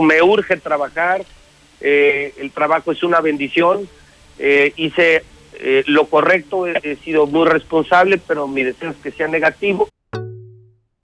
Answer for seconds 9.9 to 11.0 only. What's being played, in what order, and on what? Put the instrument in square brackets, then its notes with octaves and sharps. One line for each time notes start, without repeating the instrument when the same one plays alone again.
[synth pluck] A2 F#4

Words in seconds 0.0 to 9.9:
Me urge trabajar. Eh, el trabajo es una bendición. Eh, hice eh, lo correcto, he, he sido muy responsable, pero mi deseo es que sea negativo.